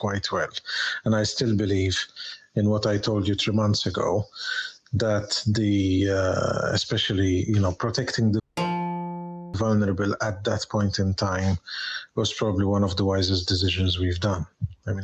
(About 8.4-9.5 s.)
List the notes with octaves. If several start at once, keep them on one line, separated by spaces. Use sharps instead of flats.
F3